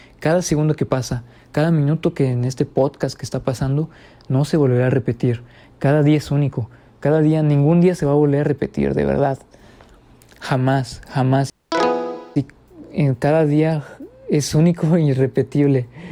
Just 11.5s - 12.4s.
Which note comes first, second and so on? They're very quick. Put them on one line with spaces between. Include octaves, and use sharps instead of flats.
E4 B4 F3 G#4 B3